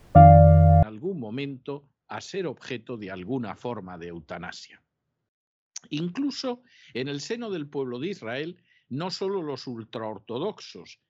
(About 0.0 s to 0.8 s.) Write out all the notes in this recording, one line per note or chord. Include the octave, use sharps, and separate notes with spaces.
F2 D#3 D5 F5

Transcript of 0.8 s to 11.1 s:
algún momento a ser objeto de alguna forma de eutanasia. Incluso en el seno del pueblo de Israel, no solo los ultraortodoxos,